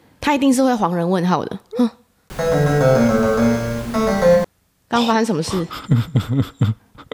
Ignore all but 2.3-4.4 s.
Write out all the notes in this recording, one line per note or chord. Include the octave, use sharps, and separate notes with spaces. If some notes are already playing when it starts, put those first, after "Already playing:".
E3
D3
D3
C3
A#2
A2
A2
A#2
A3
G3
F3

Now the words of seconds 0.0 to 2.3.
他一定是会黄人问号的。哼，